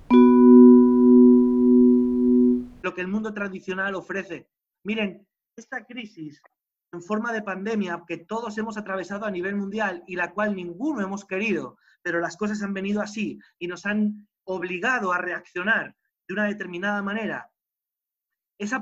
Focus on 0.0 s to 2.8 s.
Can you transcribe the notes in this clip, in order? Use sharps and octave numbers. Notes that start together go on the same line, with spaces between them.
B3 F#4